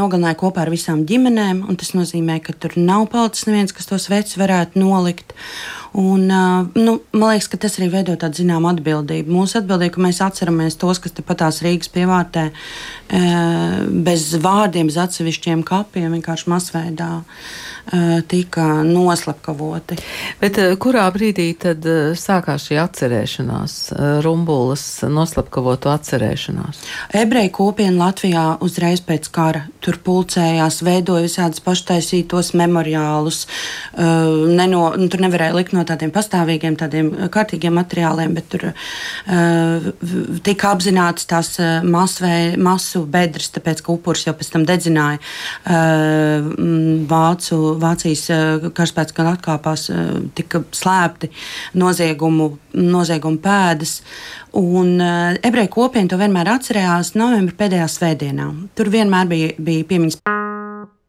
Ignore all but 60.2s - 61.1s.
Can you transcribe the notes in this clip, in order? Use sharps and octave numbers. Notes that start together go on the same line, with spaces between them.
G#3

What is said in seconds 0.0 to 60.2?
nogalināja kopā ar visām ģimenēm, un tas nozīmē, ka tur nav palicis neviens, kas tos vecs varētu nolikt. Un, nu, man liekas, ka tas arī veido tādu zināmu atbildību. Mūsu atbildība, ka mēs atceramies tos, kas tepat tās Rīgas pievārtē, bez vārdiem, bez atsevišķiem kapiem, vienkārši masveidā tika noslapkavoti. Bet kurā brīdī tad sākās šī atcerēšanās, rumbulas noslapkavotu atcerēšanās? Ebreju kopiena Latvijā uzreiz pēc kara tur pulcējās, veidoja visādus paštaisītos memoriālus. Neno, nu, tur nevarēja likt no no tādiem pastāvīgiem, tādiem eh, kārtīgiem materiāliem, bet tur uh, tika apzināts tās eh, masvei, masu bedres, tāpēc ka upuris jau pēc tam dedzināja uh, Vācu, Vācijas karaspēks, kad atkāpās, tika slēpti noziegumu, noziegumu pēdas. Un uh, ebreju kopiena to vienmēr atcerējās novembra pēdējā svētdienā. Tur vienmēr bija, bija piemiņas